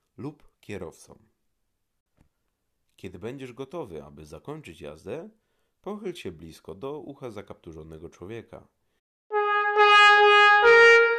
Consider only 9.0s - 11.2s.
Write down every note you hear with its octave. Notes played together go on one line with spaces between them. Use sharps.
G#4
G#4
G#4
A#4